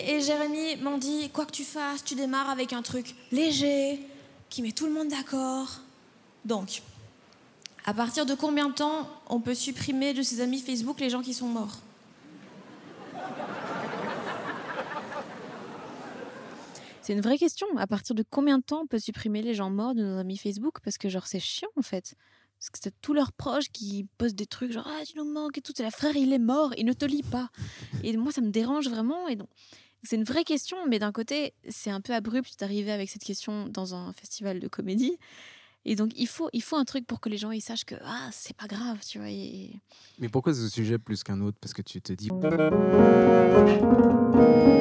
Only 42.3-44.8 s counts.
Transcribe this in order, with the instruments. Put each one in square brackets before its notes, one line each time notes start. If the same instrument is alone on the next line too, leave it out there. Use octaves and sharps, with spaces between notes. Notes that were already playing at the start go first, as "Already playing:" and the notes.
Already playing: [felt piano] F#3
[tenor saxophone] D#3
E3
D#3
[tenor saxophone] F#3 [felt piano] G#3
[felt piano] G#3
A#3
A#3
G#3
A#3
B3
A#3
A#3
A#3
[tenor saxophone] D#3 [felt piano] B3
[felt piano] C#4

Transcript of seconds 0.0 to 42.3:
et Jérémy m'ont dit quoi que tu fasses, tu démarres avec un truc léger, qui met tout le monde d'accord. Donc, à partir de combien de temps on peut supprimer de ses amis Facebook les gens qui sont morts? C'est une vraie question. À partir de combien de temps on peut supprimer les gens morts de nos amis Facebook? Parce que genre c'est chiant en fait. Parce que c'est tous leurs proches qui postent des trucs genre ah tu nous manques et tout. Et la frère il est mort, il ne te lit pas. Et moi ça me dérange vraiment. Et donc c'est une vraie question, mais d'un côté c'est un peu abrupt d'arriver avec cette question dans un festival de comédie. Et donc il faut il faut un truc pour que les gens ils sachent que ah c'est pas grave, tu vois. et- Mais pourquoi ce sujet plus qu'un autre? Parce que tu te dis